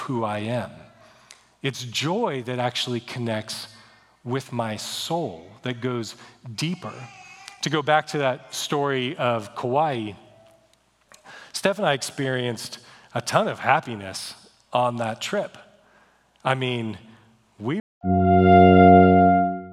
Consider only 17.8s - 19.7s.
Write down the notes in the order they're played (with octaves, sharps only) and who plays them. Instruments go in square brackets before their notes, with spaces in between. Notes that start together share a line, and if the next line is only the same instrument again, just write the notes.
[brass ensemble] F#2 F5